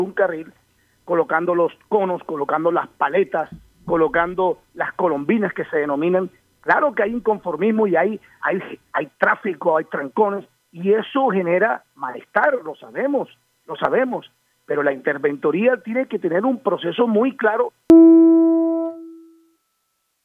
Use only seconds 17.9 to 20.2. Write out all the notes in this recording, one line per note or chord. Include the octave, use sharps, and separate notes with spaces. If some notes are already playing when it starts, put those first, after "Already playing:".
Already playing: E4